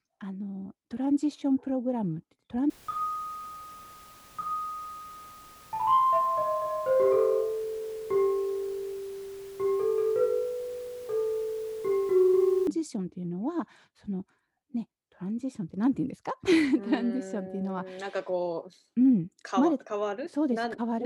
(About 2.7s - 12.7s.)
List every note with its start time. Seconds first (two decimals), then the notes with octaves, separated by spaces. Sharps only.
2.88 D#6
4.39 D#6
5.73 A5
5.80 B5
5.87 C6
6.13 E5
6.37 D#5
6.62 D#5
6.86 C5
7.00 G4
7.12 A4
8.11 G4
9.60 G4
9.80 A4
9.98 A4
10.16 B4
11.09 A4
11.84 G4
12.09 F#4
12.34 G4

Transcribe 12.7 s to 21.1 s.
transition っていうのは、その、ね、transition って何て言うんですか？う transition っていうのはなんかこう、うん、かわ変わる？そうです、変わる。